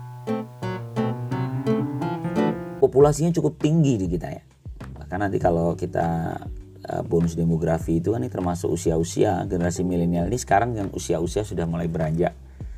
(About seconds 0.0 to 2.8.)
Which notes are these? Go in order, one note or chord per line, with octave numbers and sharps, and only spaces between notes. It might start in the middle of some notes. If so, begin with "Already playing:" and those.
Already playing: B2
A3 C4
A#2 F#3
B2 A3 C4
C3 F#3
C#3
A3 C4
D3
E3 F3
F3
A3 D4 F#4 B4
F3